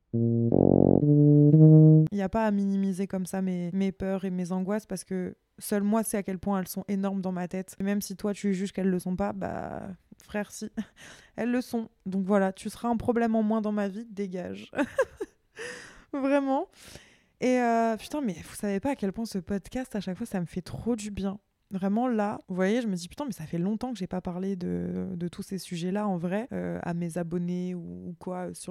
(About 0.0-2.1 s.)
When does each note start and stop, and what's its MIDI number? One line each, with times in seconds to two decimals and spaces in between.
0.14 0.50 46
0.51 1.00 30
1.02 1.49 50
1.53 2.03 51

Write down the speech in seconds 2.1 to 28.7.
Il n'y a pas à minimiser comme ça mes, mes peurs et mes angoisses parce que seul moi sais à quel point elles sont énormes dans ma tête. Et même si toi tu juges qu'elles le sont pas, bah frère si, elles le sont. Donc voilà, tu seras un problème en moins dans ma vie, dégage. Vraiment. Et euh, putain, mais vous savez pas à quel point ce podcast, à chaque fois, ça me fait trop du bien. Vraiment là, vous voyez, je me dis putain, mais ça fait longtemps que j'ai pas parlé de, de, tous ces sujets-là en vrai euh, à mes abonnés ou, quoi sur